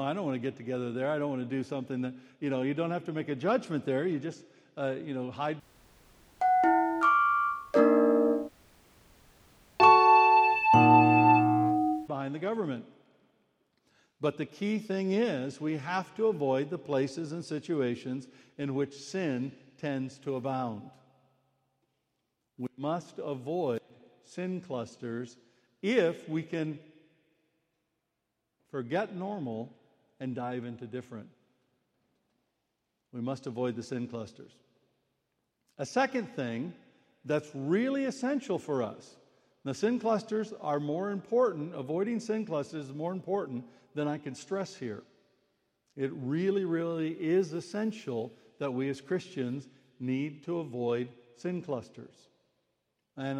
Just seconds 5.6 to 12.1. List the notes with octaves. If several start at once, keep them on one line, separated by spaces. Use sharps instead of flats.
F#5
E4
C#6 D6 F6
A#3 D4 D#4 A#4 D5
F#4 A4 A5 C#6
A#2 D#4 F#5